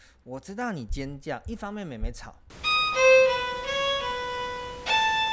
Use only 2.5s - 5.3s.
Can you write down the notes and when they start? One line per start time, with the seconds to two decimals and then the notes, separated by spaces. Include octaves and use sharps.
2.64 D#6
2.94 C5
3.27 B4
3.66 C#5
4.02 B4
4.86 A5